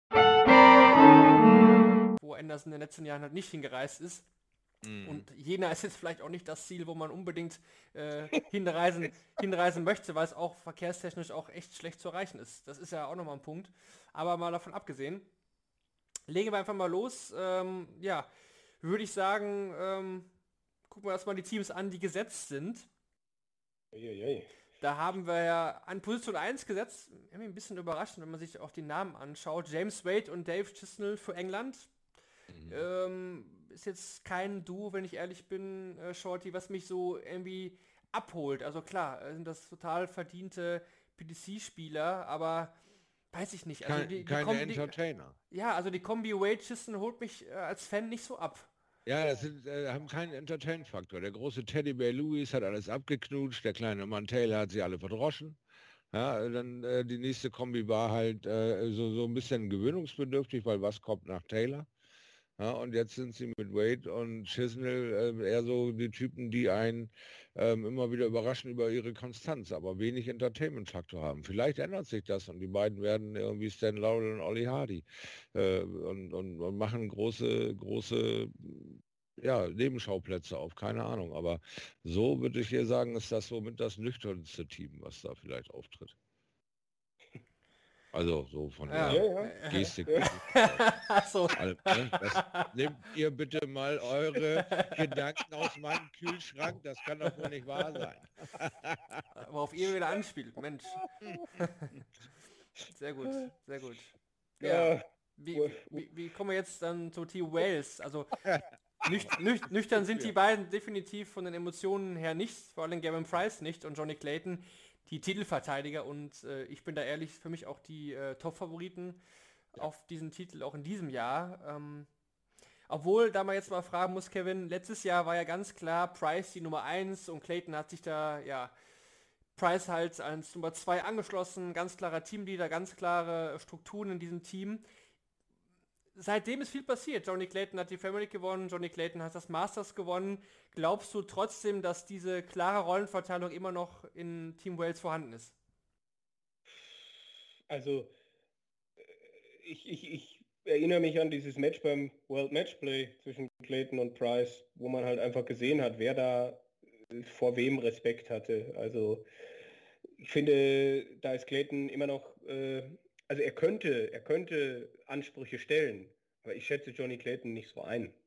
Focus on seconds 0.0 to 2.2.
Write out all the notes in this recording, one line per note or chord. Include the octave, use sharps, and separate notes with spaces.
A4 F#5
C4 A#4 C5 D5 A#5 B5
D#3 C#4 D#4 A4
G3 A3 A#3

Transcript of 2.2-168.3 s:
wo Anderson in den letzten Jahren halt nicht hingereist ist. Mm. Und Jena ist jetzt vielleicht auch nicht das Ziel, wo man unbedingt äh, hinreisen, hinreisen möchte, weil es auch verkehrstechnisch auch echt schlecht zu erreichen ist. Das ist ja auch nochmal ein Punkt. Aber mal davon abgesehen, legen wir einfach mal los. Ähm, ja, würde ich sagen, ähm, gucken wir erstmal die Teams an, die gesetzt sind. Eieiei. Da haben wir ja an Position 1 gesetzt. Ein bisschen überraschend, wenn man sich auch die Namen anschaut. James Wade und Dave Chisnell für England. Mhm. Ähm, ist jetzt kein Duo, wenn ich ehrlich bin, äh, Shorty, was mich so irgendwie abholt. Also klar, sind das total verdiente PDC-Spieler, aber weiß ich nicht. Also die, die keine Kombi, Entertainer. ja, also die Kombi Wade Chisnell holt mich äh, als Fan nicht so ab. Ja, das sind, äh, haben keinen Entertain-Faktor. Der große Teddybär Louis hat alles abgeknutscht, der kleine Mann Taylor hat sie alle verdroschen. Ja, dann äh, die nächste Kombi war halt äh, so, so ein bisschen gewöhnungsbedürftig, weil was kommt nach Taylor? Ja, und jetzt sind sie mit Wade und Chisnell äh, eher so die Typen, die einen ähm, immer wieder überraschen über ihre Konstanz, aber wenig Entertainment-Faktor haben. Vielleicht ändert sich das und die beiden werden irgendwie Stan Laurel und Ollie Hardy äh, und, und, und, machen große, große ja, Nebenschauplätze auf, keine Ahnung. Aber so würde ich hier sagen, ist das somit das nüchternste Team, was da vielleicht auftritt. Also so von ja. der ja, Gestik. so. Also, ne, nehmt ihr bitte mal eure Gedanken aus meinem Kühlschrank, das kann doch wohl nicht wahr sein. Worauf ihr wieder anspielt, Mensch. Sehr gut, sehr gut. Ja. Wie, wie, wie kommen wir jetzt dann zu Team Wales? Also Nüch, nüch, nüchtern sind die beiden definitiv von den Emotionen her nicht, vor allem Gavin Price nicht und Johnny Clayton die Titelverteidiger und äh, ich bin da ehrlich für mich auch die äh, Top-Favoriten ja. auf diesen Titel auch in diesem Jahr. Ähm, obwohl, da man jetzt mal fragen muss, Kevin, letztes Jahr war ja ganz klar Price die Nummer 1 und Clayton hat sich da, ja, Price halt als Nummer 2 angeschlossen, ganz klarer Teamleader, ganz klare Strukturen in diesem Team. Seitdem ist viel passiert. Johnny Clayton hat die Family gewonnen, Johnny Clayton hat das Masters gewonnen. Glaubst du trotzdem, dass diese klare Rollenverteilung immer noch in Team Wales vorhanden ist? Also, äh, ich, ich, ich erinnere mich an dieses Match beim World Matchplay zwischen Clayton und Price, wo man halt einfach gesehen hat, wer da äh, vor wem Respekt hatte. Also ich finde, da ist Clayton immer noch, äh, also er könnte, er könnte Ansprüche stellen, aber ich schätze Johnny Clayton nicht so ein.